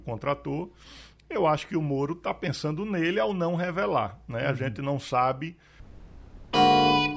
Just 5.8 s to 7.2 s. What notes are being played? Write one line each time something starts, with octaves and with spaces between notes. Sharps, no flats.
G#2 D3 A#3 F#4 B4 F5 F#5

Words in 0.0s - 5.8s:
contratou, eu acho que o Moro está pensando nele ao não revelar. Né? Uhum. A gente não sabe